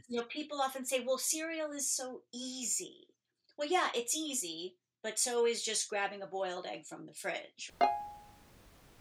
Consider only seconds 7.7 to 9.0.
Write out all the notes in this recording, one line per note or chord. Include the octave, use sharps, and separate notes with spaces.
F5 G#5